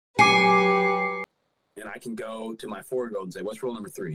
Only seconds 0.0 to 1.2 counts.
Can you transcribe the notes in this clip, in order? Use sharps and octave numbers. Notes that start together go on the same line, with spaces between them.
F#3 G4 B4 G#5 D6 C7 C#7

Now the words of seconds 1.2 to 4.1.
And I can go to my four year old and say, "What's rule number three?